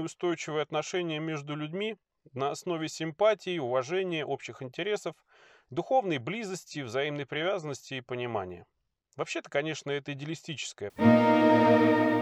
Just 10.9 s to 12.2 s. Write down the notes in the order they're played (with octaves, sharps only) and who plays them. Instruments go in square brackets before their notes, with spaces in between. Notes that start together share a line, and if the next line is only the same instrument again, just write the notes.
[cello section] A#2 A#3 B3 D#4 A#4